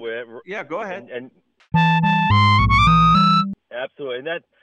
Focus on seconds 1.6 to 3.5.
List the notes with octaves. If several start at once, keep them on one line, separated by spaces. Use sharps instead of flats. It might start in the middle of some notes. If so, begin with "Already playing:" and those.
E3 A5
G3 A5
G#2 C6
A#1 C#6
C#6
D6
E3 D#6
G3 E6